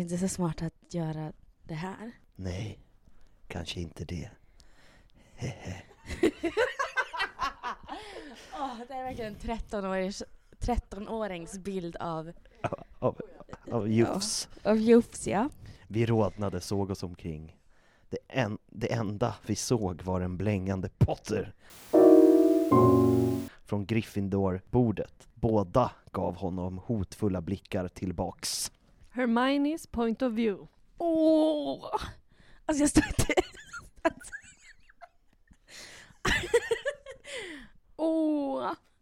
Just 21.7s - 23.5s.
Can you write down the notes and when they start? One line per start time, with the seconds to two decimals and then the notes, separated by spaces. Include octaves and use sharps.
21.93 D#4 E4 F#4 A#4 D5 E5
22.71 F#2 A#2 F#4 C6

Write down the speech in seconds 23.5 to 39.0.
från Gryffindor-bordet. Båda gav honom hotfulla blickar tillbaks. Hermiones point of view. Åh! Alltså jag står inte... Åh!